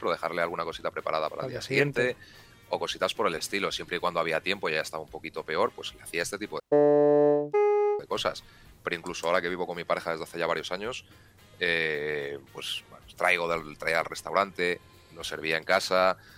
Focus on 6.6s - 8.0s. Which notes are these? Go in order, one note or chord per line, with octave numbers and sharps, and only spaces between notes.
D3
G#4